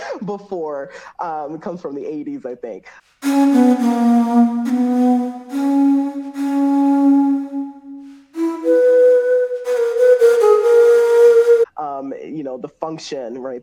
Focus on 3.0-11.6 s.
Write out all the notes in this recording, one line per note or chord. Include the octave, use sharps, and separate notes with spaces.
C#4
B3
A#3
C#4
B3
C#4
C#4
E4
B4
B4
A#4
B4
A#4
G#4
A#4